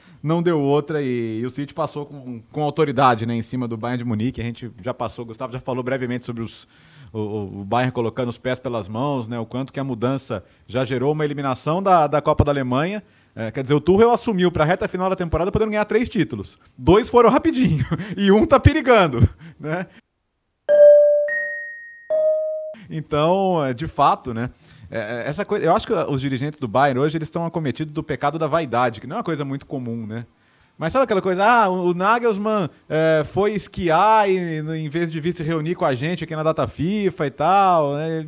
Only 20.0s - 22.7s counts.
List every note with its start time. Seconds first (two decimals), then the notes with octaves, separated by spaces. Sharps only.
20.69 D5
21.28 A#6
22.10 D#5